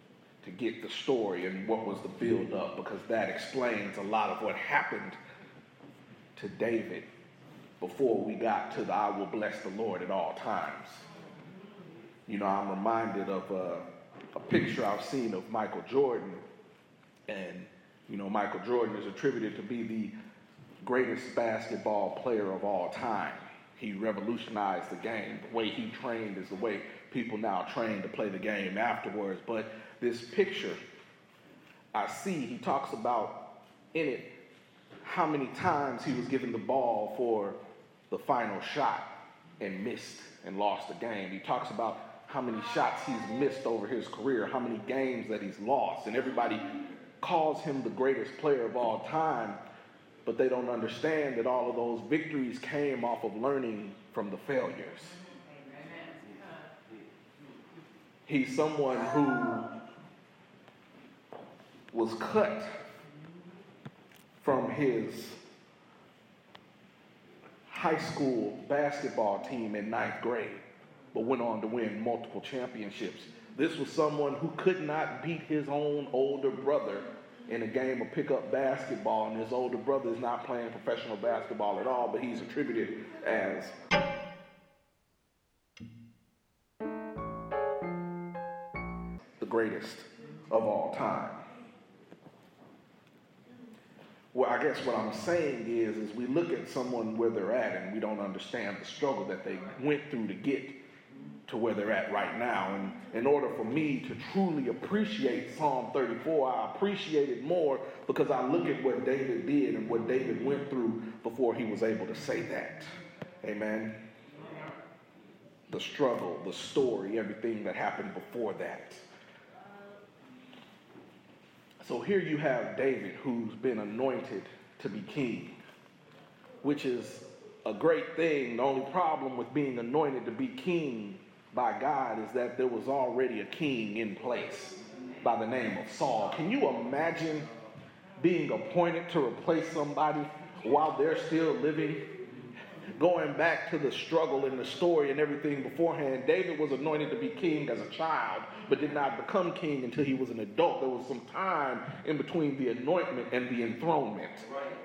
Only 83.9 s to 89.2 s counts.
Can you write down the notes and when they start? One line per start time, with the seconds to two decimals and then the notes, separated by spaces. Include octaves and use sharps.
83.91 C#4 D4 G4 G5 A5 C6
86.80 A3 D#4
87.16 A1 C#6
87.51 G#4 A4 C#5 D5 F#5 G#5
87.82 F3 C7
88.34 C5 G#5
88.74 A#1 C#6 C#7